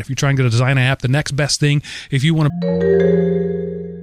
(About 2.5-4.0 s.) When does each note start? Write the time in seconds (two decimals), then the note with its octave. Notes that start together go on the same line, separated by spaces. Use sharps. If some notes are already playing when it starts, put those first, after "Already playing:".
Already playing: F3
2.62 A#4 C#5
2.68 F2
2.81 G4 A#4
2.94 F3
3.00 G#4 C5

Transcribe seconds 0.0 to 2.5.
If you're trying to design an app, the next best thing, if you want to